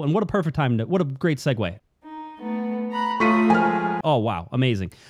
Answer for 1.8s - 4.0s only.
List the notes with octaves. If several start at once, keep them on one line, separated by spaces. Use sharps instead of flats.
D#4
A3 B3
A#5 B5 F#6
A3 F4 A4 C#5 C#6 D#6 B6 D#7
F3 G#3 A#4 G#5 F6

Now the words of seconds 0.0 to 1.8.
And what a perfect time to. What a great segue.